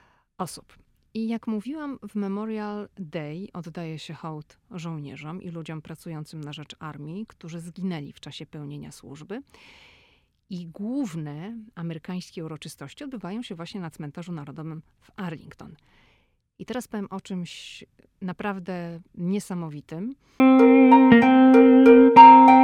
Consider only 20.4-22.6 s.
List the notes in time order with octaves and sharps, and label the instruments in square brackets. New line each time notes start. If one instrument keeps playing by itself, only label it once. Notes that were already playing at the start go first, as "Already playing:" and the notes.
Already playing: [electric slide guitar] C4
[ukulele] A#4
A#5
[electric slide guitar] A#3
[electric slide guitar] C4 [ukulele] G5
[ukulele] A#4
A#4
[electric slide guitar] C4 [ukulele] A#5
[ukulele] G5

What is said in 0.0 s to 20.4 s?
osób. I jak mówiłam, w Memorial Day oddaje się hołd żołnierzom i ludziom pracującym na rzecz armii, którzy zginęli w czasie pełnienia służby. I główne amerykańskie uroczystości odbywają się właśnie na cmentarzu narodowym w Arlington. I teraz powiem o czymś naprawdę niesamowitym,